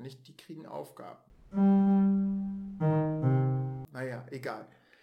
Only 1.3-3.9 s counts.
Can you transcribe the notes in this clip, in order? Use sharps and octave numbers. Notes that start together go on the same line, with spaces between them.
G3
D#3
C3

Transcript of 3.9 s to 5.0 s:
Naja, egal.